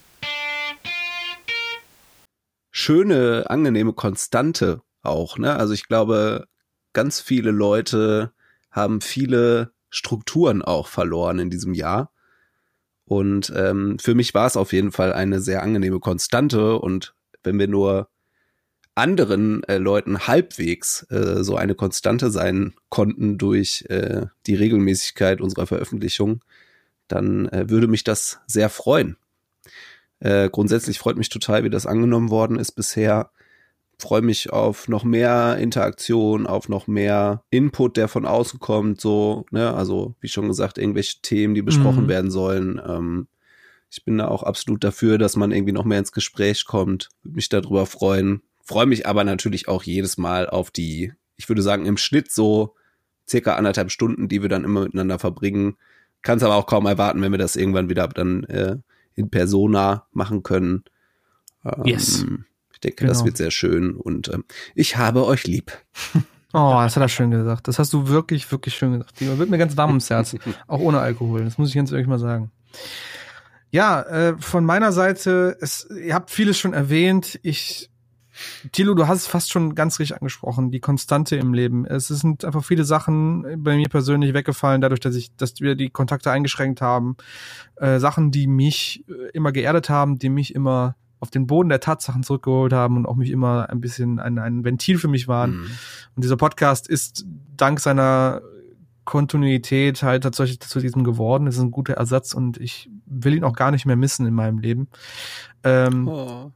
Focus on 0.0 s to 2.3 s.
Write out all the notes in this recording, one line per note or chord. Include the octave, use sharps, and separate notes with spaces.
D4
F4
A#4